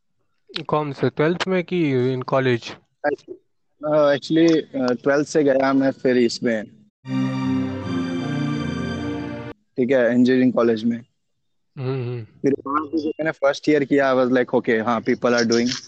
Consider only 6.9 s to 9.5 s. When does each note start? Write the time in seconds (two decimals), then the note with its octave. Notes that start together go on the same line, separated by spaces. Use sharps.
7.03 C3 G3 C4 A#5 D6
7.41 G2 G3 C4
7.79 A#2 F3 C4 D6 G6
8.17 D3 A#3 D4 D6 G6
8.55 F2 C3 A#3 D6 G6
8.93 A#2 A#3 D4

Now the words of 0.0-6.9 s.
कौन से? ट्वेल्थ में कि इन कॉलेज एक्चुअली ट्वेल्थ से गया मैं फिर इसमें